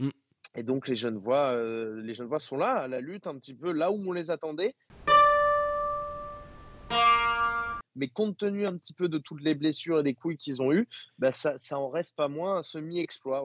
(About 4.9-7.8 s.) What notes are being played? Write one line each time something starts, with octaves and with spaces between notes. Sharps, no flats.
D5
A#3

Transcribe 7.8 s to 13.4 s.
mais compte tenu un petit peu de toutes les blessures et des couilles qu'ils ont eues, bah ça, ça en reste pas moins un semi-exploit.